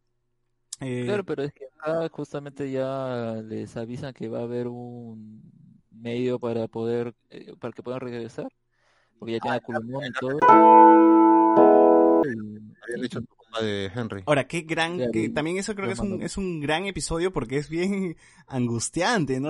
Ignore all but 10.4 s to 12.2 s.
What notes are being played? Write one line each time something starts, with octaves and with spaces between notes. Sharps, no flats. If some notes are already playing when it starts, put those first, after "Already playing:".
B4
A3 E4 A4
G#3 B3 E4